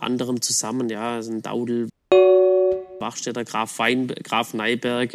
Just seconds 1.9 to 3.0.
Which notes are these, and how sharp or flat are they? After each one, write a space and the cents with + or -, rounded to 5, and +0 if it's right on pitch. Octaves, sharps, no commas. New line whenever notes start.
F#4 +0 C#5 +45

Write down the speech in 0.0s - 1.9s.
anderem zusammen. Ja, sind Daudel,